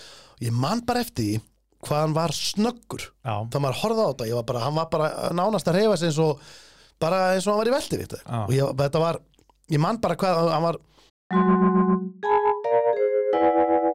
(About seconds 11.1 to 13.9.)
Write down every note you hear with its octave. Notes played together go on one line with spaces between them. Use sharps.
F#3 G#3 F#4 C6
G#4 G#5 A5 B5
A#4 D5 F5 A#5
G#4 C5
E4 B4 D5 F#5 G#5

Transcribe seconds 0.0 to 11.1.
Ég man bara eftir því hvað hann var snöggur. Það maður horfði á þetta, ég var bara, hann var bara nánast að reyfa sig eins og, bara eins og hann var í veldi, við Já. Og ég, þetta var, ég man bara hvað, hann var,